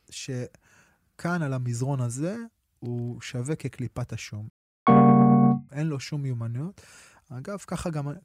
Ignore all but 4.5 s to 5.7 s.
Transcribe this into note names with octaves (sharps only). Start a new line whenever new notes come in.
C#3 G3 A#3 F#5 C#6